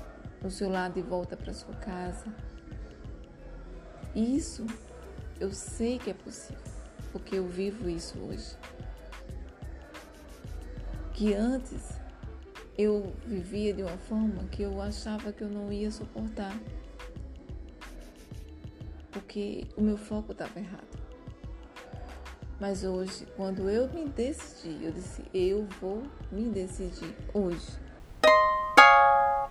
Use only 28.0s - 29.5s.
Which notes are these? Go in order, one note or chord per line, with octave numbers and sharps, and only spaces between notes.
D#5 C6
C#5 F5 G#5 D#6